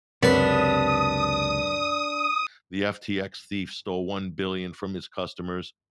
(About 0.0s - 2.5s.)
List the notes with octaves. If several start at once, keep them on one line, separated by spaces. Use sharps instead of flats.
C#2 F#2 C3 D4 B4 D#6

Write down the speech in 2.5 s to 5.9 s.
The FTX thief stole 1 billion from his customers